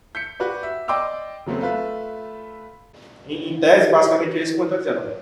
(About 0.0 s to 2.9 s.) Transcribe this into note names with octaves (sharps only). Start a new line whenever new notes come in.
G6 B6 C#7
F#4 G4 B4 D5
E5
D5 D#5 G5 C6 D6 E6
C#3 F#3 A3 B3 C4
A3 F4 B4 E5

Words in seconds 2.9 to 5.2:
Em, em tese, basicamente é isso que eu estou dizendo.